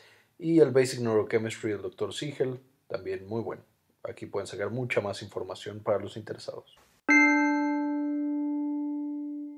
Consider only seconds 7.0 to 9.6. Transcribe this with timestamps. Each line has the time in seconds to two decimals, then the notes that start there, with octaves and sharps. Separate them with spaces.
7.09 D4 C7